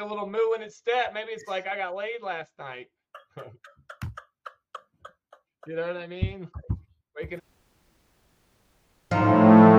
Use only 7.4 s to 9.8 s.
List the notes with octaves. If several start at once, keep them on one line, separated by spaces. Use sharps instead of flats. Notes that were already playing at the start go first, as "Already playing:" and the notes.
A2 F3 D#4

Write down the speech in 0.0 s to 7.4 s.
a little moo in its step. Maybe it's like I got laid last night. you know what I mean? Waking